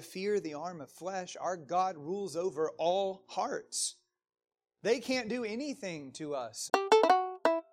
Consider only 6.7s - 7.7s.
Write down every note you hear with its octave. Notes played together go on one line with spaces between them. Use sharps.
G4
A4
E4
F#4
E4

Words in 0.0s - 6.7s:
fear the arm of flesh. Our God rules over all hearts. They can't do anything to us